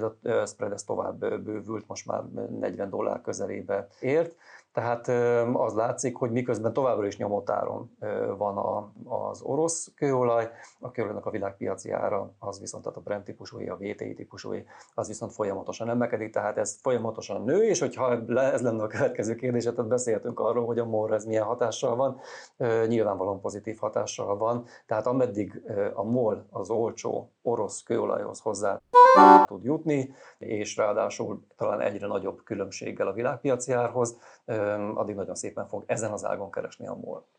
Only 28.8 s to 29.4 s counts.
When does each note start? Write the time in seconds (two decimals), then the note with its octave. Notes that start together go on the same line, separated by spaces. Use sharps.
28.94 B4
29.05 C5
29.16 G3 D4 F#4 D5